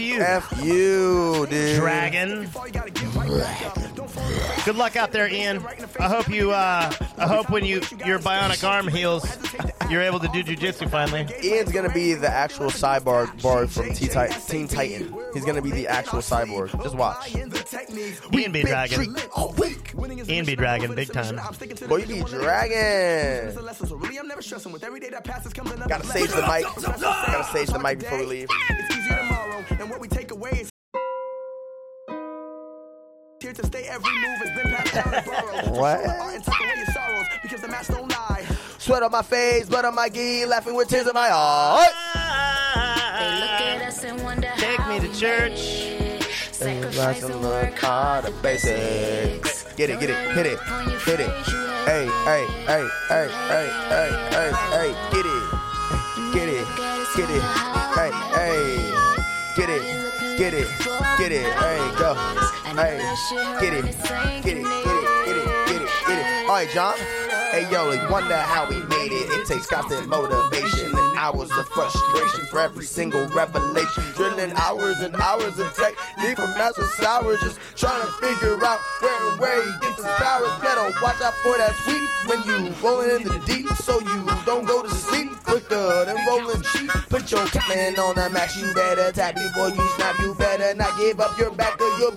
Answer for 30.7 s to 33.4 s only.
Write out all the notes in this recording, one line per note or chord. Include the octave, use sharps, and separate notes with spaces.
C5 B5 F6
D#4 B4 D#5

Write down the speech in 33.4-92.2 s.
here to stay. Every move has been passed down and borrowed. What? The art and tuck away your sorrows, because the match don't lie. Sweat on my face, blood on my gi, laughing with tears in my They look eyes. at us and wonder Take me to we church. live. Sacrifice and work hard, the basics. Get it, get it, hit it, hit it. Hey, hey, hey, hey, hey, hey, hey, hey, get it, get it, get it. Hey, hey, get it, get it, get it. Hey, go. Hey, get it, get it, get it, get it, get it, get it. All right, John. Hey, yo, you wonder how we made it. It takes constant motivation and hours of frustration for every single revelation. Drilling hours and hours of technique from master sour, just trying to figure out where and where he gets his powers. Better watch out for that sweet when you rolling in the deep, so you don't go to sleep quicker than rolling cheap. Put your coming on the max, you better tap before you snap. You better not give up your back, or you'll